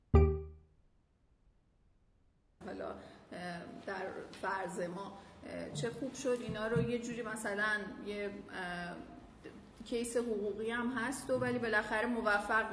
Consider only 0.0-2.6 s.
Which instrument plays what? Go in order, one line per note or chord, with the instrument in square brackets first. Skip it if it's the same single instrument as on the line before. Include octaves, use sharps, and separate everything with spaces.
[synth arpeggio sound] D#2 G4 D7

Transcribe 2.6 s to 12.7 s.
حالا در فرض ما چه خوب شد. اینا رو یه جوری مثلا یه کیس حقوقی هم هست و ولی بالاخره موفق